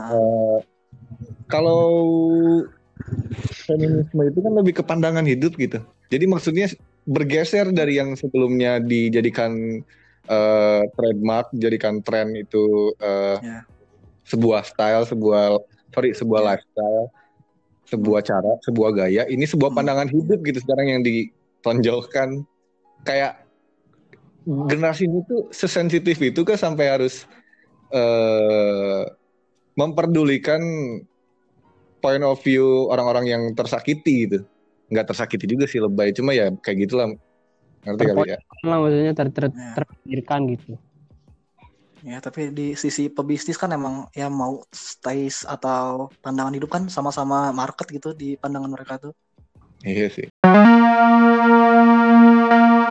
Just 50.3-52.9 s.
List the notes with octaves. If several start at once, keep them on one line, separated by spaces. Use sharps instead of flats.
F#3
G#3
A#3
A#3